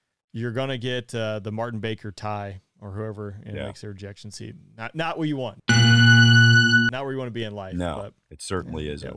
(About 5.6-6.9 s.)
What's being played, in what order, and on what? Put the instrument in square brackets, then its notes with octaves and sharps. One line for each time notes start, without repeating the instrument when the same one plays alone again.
[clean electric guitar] A#2 [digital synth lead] F#6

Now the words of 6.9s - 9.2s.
Not where you want to be in life. No, it certainly yeah, isn't.